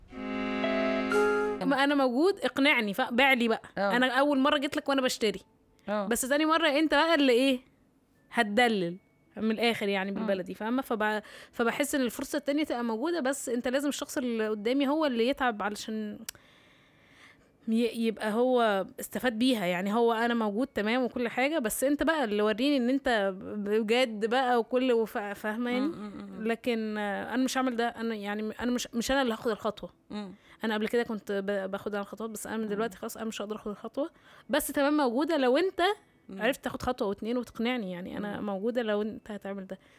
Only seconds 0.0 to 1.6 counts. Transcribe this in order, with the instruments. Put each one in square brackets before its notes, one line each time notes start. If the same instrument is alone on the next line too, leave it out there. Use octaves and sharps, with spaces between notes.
[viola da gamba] G#3 C4 F#4
[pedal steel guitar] E5
[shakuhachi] G#4 [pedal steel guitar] F6